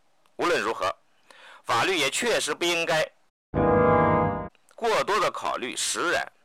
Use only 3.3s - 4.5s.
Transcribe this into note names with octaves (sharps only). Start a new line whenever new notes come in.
G#1 E2 G2 E3 G#3 A#3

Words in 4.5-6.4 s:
过多的考虑实然，